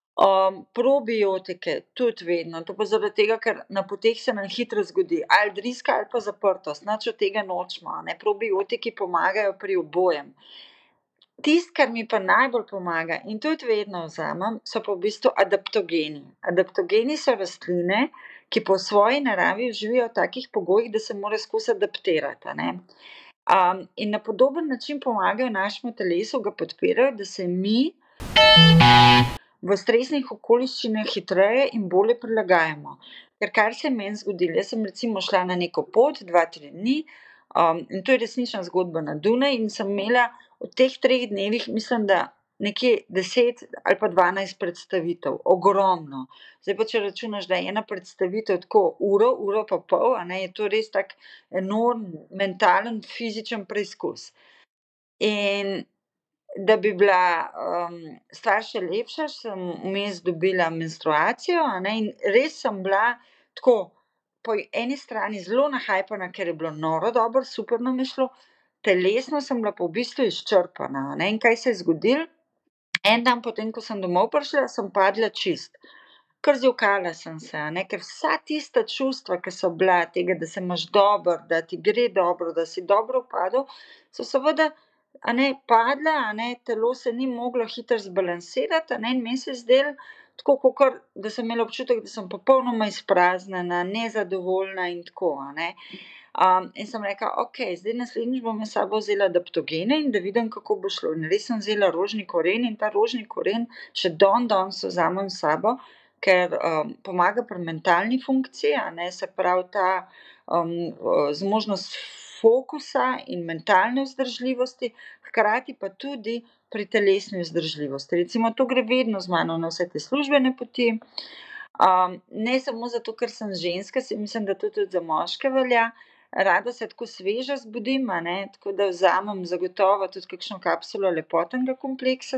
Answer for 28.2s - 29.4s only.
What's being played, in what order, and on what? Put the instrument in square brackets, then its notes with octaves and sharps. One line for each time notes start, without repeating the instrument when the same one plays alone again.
[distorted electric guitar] A4 [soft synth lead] D#5
[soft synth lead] E3
[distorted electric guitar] B2 [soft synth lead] G#5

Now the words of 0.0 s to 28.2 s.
probiotike, tudi vedno, to pa zaradi tega, ker na poteh se nam hitro zgodi, ali driska ali pa zaprtost, noč od tega nočemo. Ne? Probiotiki pomagajo pri obojem. Tisto, kar mi pa najbolj pomaga in tudi vedno vzamem, so pa v bistvu adaptogeni. Adaptogeni so rastline, ki po svoji naravi živijo v takih pogojih, da se mora skozi adaptirati. Um, in na podoben način pomagajo našemu telesu, ga podpirajo, da se mi